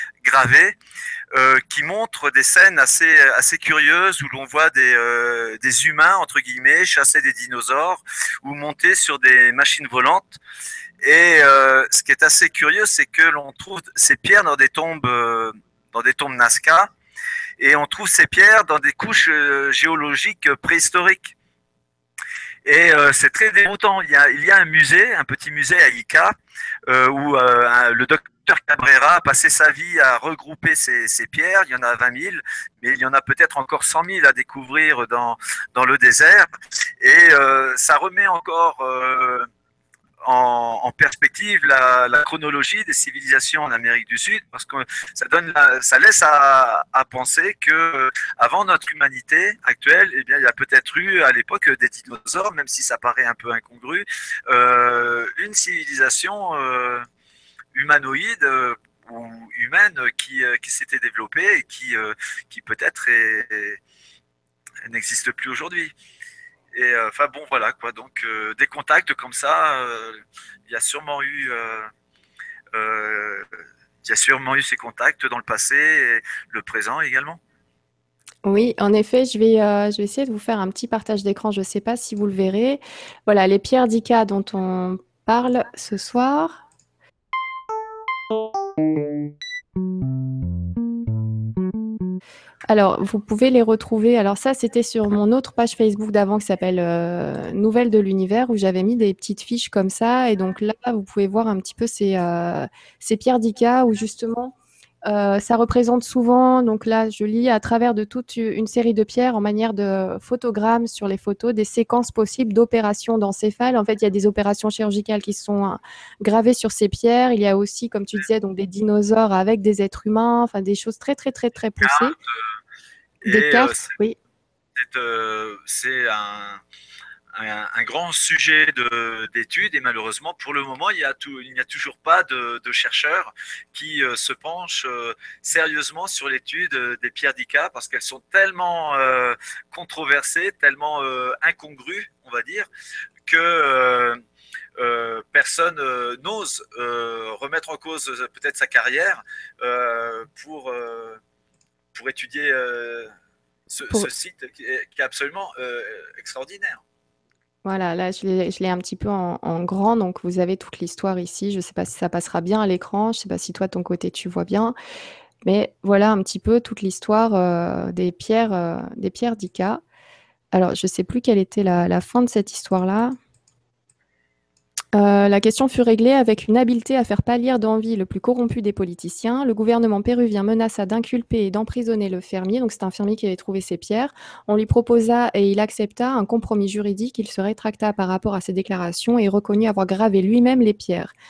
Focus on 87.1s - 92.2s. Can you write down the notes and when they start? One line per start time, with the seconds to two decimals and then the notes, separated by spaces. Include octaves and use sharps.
87.33 C6
87.69 A4
88.08 C6
88.30 A3
88.54 G4
88.78 D#3
88.96 D3
89.41 B6
89.76 F#3
90.02 C3
90.42 F2
90.77 A#3
91.07 A2
91.57 F#3
91.74 A3
92.00 F#3